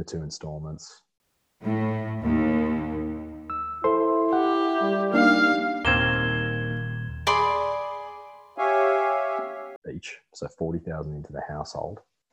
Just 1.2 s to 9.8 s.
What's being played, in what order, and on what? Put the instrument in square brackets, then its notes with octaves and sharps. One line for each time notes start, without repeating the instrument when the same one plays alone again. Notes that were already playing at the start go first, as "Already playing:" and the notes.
[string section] A2
D#2
[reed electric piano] E6
[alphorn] E4 [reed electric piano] A4 C5 C6
[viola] G4 [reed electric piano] F#5
[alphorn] G3
[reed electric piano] A#3 D4 D#4 [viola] F5
[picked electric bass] D#1 [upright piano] D#2 [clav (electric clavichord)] A#3 C4 [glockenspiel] G#6 E7 G7
[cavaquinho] G#4 D5 B5 C6
[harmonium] G4 C#5 E5 F5 G#5